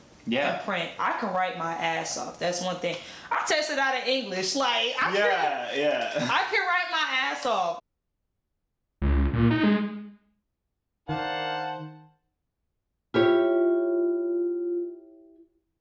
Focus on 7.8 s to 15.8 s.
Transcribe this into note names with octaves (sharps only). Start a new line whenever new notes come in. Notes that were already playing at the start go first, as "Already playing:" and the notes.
C#2
A#2
D#4
G#3
D#3 D4 A#4 C5 F5 F#5 A5
E4 F4 G4 C#5